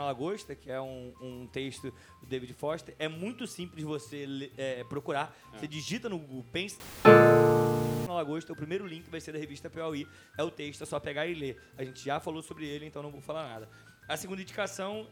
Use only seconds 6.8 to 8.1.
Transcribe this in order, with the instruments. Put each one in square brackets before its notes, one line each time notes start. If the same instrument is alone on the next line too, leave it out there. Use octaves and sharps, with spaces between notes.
[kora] A#2 D3 G#3 A4